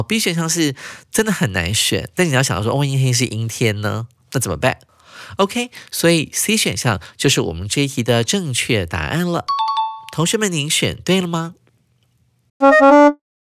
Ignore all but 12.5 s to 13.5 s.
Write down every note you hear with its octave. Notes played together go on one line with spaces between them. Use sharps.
C#4
D#5
C#4
D4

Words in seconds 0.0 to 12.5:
B 选项是 真的很难选，但你要想到说万一那天是阴天呢，那怎么办？OK，所以 C 选项就是我们这一题的正确答案了。同学们，您选对了吗？